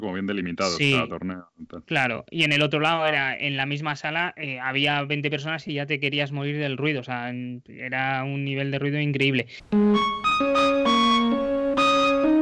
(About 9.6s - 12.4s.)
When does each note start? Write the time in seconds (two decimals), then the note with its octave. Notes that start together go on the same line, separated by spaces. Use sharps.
9.72 G#3
9.95 C#6
10.25 D#6
10.40 C#4
10.55 D#6
10.86 A#3 C#6
11.32 C#4
11.77 C#4 D#6
12.24 D#4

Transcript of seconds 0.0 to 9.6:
como bien delimitados cada torneo. Claro, y en el otro lado era en la misma sala, eh, había 20 personas y ya te querías morir del ruido. O sea, era un nivel de ruido increíble.